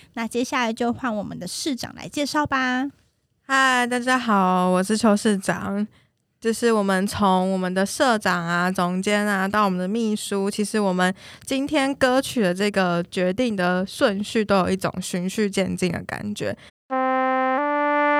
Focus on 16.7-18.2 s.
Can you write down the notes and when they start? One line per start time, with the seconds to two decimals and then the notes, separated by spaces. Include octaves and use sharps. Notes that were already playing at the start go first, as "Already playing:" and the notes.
16.91 C4
17.58 D4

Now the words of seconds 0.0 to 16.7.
那接下来就换我们的市长来介绍吧。嗨，大家好，我是邱市长。就是我们从我们的社长啊、总监啊，到我们的秘书，其实我们今天歌曲的这个决定的顺序都有一种循序渐进的感觉。